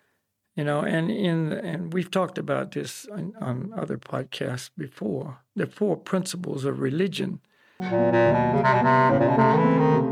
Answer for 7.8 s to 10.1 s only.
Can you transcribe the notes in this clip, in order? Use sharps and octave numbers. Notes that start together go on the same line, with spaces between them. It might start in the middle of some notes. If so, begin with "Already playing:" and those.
Already playing: F#3
A#2
B3
A#2
D#2
B2
C#3 G3
C3
B2
C3 B3
A2 C#3
A#2
B2
C3 A3
D#3
E3
C4
D#3
C3